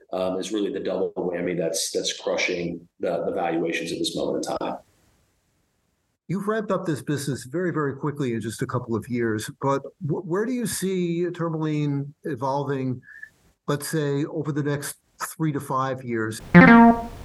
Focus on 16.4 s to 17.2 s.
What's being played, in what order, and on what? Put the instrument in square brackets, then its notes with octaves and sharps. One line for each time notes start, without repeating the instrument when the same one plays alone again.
[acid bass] F3
C4
A#3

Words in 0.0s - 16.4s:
Um, is really the double whammy that's that's crushing the the valuations at this moment in time. You've ramped up this business very, very quickly in just a couple of years. But where do you see Tourmaline evolving, let's say, over the next three to five years?